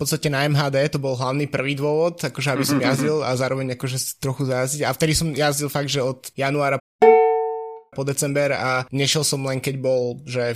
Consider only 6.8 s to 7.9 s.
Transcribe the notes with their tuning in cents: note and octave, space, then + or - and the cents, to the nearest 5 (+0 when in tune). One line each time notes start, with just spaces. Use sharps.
A4 +30 F#5 +5